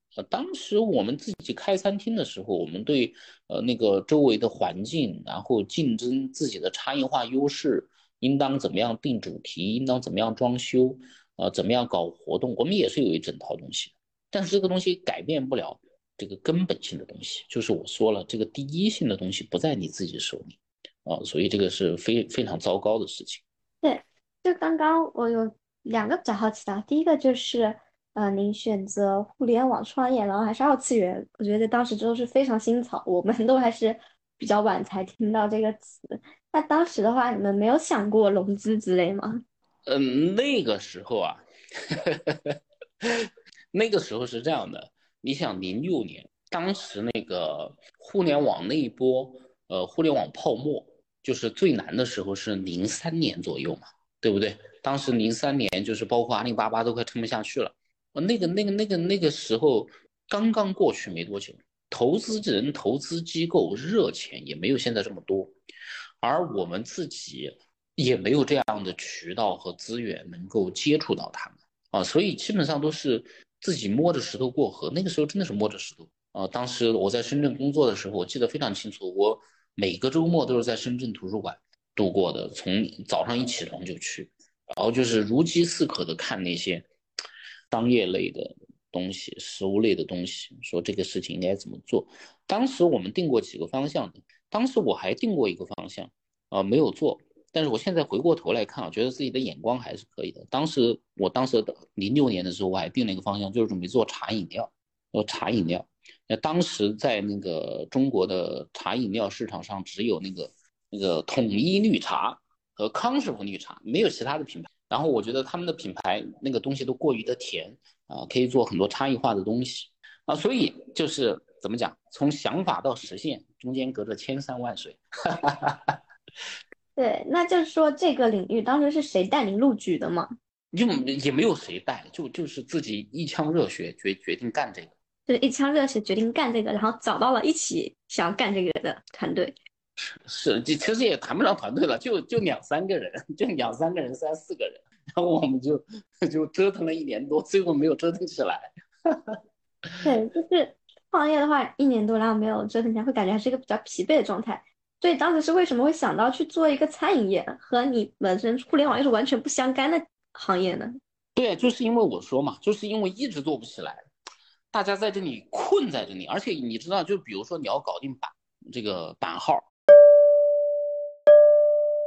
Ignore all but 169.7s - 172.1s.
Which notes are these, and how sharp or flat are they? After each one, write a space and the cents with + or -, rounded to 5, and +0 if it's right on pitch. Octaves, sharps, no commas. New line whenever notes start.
D5 -10
D5 +15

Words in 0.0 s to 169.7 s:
呃，当时我们自己开餐厅的时候，我们对呃那个周围的环境，然后竞争自己的差异化优势。应当怎么样定主题？应当怎么样装修？啊，怎么样搞活动？我们也是有一整套东西的，但是这个东西改变不了这个根本性的东西，就是我说了，这个第一性的东西不在你自己手里，啊，所以这个是非非常糟糕的事情。对，就刚刚我有两个比较好奇的，第一个就是，呃，您选择互联网创业，然后还是二次元，我觉得当时都是非常新潮，我们都还是比较晚才听到这个词。那当时的话，你们没有想过融资之类吗？嗯，那个时候啊，那个时候是这样的。你想，零六年，当时那个互联网那一波，呃，互联网泡沫就是最难的时候是零三年左右嘛，对不对？当时零三年就是包括阿里巴巴都快撑不下去了。那个、那个、那个、那个时候刚刚过去没多久，投资人、投资机构热钱也没有现在这么多。而我们自己也没有这样的渠道和资源能够接触到他们啊，所以基本上都是自己摸着石头过河。那个时候真的是摸着石头啊！当时我在深圳工作的时候，我记得非常清楚，我每个周末都是在深圳图书馆度过的，从早上一起床就去，然后就是如饥似渴的看那些商业类的东西、食物类的东西，说这个事情应该怎么做。当时我们定过几个方向的，当时我还定过一个方向，啊，没有做。但是我现在回过头来看啊，觉得自己的眼光还是可以的。当时我当时的零六年的时候，我还定了一个方向，就是准备做茶饮料，做茶饮料。那当时在那个中国的茶饮料市场上，只有那个那个统一绿茶和康师傅绿茶，没有其他的品牌。然后我觉得他们的品牌那个东西都过于的甜啊，可以做很多差异化的东西啊。所以就是怎么讲，从想法到实现中间隔着千山万水。对，那就是说这个领域当时是谁带您入局的吗？就也没有谁带，就就是自己一腔热血决决定干这个，对，一腔热血决定干这个，然后找到了一起想要干这个的团队。是是，其实也谈不上团队了，就就两三个人，就两三个人，三四个人，然后我们就就折腾了一年多，最后没有折腾起来。对，就是创业的话，一年多然后没有折腾起来，会感觉还是一个比较疲惫的状态。所以当时是为什么会想到去做一个餐饮业，和你本身互联网又是完全不相干的行业呢？对，就是因为我说嘛，就是因为一直做不起来，大家在这里困在这里，而且你知道，就比如说你要搞定版这个版号，